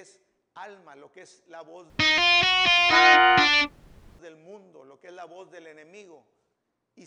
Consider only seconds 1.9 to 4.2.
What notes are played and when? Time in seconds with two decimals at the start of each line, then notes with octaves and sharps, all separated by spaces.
2.00 D#4
2.18 F4
2.43 F#4
2.66 F4
2.90 D#4 F4 A#4 D#5 F#5
3.38 D4